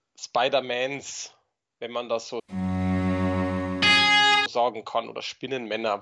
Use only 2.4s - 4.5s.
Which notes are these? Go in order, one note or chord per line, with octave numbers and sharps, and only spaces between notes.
F#2 F#3
G#4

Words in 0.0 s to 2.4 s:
Spider-Mans, wenn man das so